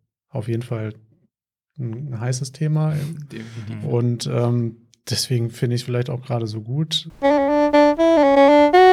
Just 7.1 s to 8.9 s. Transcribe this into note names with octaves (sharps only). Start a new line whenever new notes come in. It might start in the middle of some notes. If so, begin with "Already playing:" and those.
C#4
D4
C#4
D4
D4
E4
D4
C#4
C#4
D4
F#4